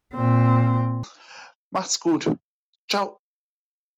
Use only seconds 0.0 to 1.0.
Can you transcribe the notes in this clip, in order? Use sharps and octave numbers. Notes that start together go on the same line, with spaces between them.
A#2 C4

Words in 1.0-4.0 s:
Macht's gut. Ciao.